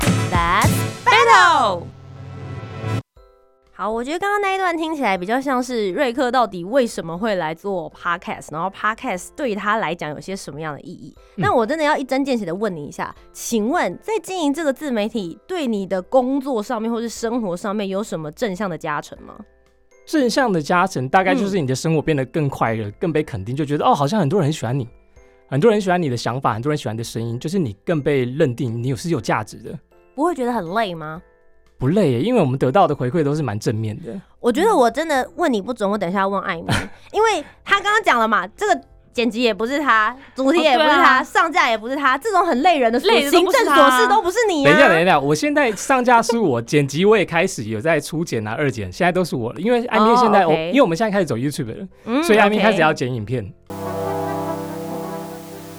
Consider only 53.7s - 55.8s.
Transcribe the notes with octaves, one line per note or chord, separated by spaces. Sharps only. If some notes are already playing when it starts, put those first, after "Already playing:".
Already playing: G2 E3
F#4
G4
G4
E4
D#4
C4
F#4
E4
F#4
G4